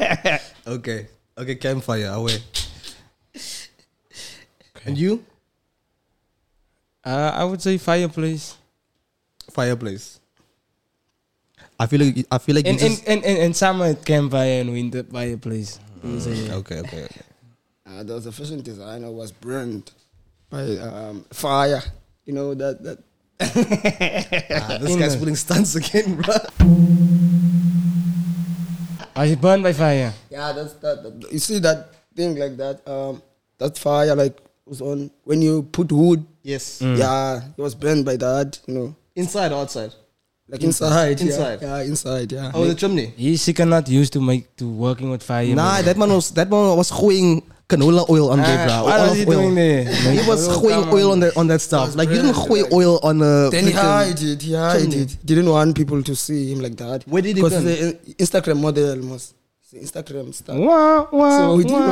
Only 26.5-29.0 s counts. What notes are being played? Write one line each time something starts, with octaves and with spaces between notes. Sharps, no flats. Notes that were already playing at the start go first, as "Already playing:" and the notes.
E3 F3